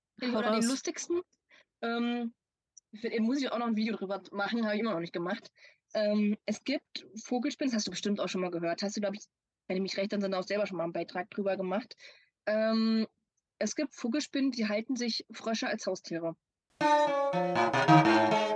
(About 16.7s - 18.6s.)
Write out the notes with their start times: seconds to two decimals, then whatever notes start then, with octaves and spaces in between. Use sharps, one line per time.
16.81 D4
17.07 C#4
17.33 F3
17.55 A2
17.73 B2
17.88 D3
18.05 G#2
18.31 G#3